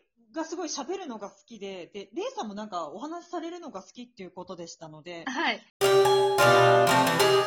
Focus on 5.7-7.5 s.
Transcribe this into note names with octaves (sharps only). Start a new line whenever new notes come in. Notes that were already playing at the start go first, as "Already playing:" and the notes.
G4 D5 E5 G5
G#5
B2 G3 D4 F4
F3 A3 C4
E3
G4 G#4 D#5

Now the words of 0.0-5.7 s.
がすごい喋るのが好きで、で、レイさんもなんかお話しされるのが好きっていうことでしたので、はい。